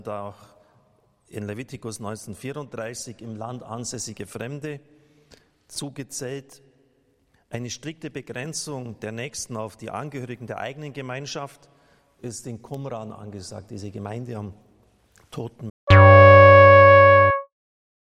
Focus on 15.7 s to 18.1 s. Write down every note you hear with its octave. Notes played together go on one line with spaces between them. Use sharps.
G2 C#5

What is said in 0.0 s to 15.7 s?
da auch in Levitikus 1934 im Land ansässige Fremde zugezählt. Eine strikte Begrenzung der Nächsten auf die Angehörigen der eigenen Gemeinschaft ist in Qumran angesagt, diese Gemeinde am Toten